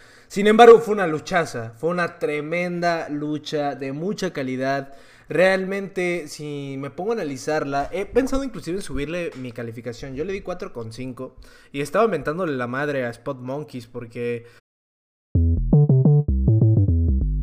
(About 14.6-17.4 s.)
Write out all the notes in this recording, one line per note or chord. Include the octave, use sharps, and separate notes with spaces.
E2
E1
D3
C3
D3
C2
A2
A2
G2
E2
C2
G1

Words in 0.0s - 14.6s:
Sin embargo, fue una luchaza, fue una tremenda lucha de mucha calidad. Realmente, si me pongo a analizarla, he pensado inclusive en subirle mi calificación. Yo le di 4,5 y estaba inventándole la madre a Spot Monkeys porque,